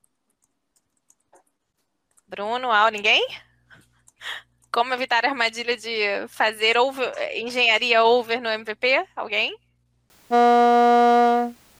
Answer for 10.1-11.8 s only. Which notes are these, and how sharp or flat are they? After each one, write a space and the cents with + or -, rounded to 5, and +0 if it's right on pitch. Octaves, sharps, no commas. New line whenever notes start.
A#3 +45